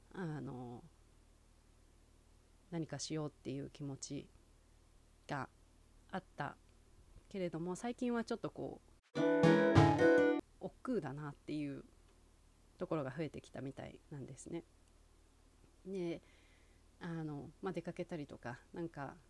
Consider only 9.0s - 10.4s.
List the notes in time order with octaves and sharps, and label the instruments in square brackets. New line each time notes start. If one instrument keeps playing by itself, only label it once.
[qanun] E3 D4 D6 [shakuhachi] B4
[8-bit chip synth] E3 [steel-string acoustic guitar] G#3 E4 A#4 [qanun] C#4 C#5
[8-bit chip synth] F#2 A2 D3 [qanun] D4 D#5 [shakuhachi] G#5
[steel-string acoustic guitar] E4 C5 [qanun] F#4 [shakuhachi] B4
[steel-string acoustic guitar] D4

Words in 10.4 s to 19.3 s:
う億劫だなっていうところが増えてきたみたいなんですね。であの、まあ、出かけたりとか何か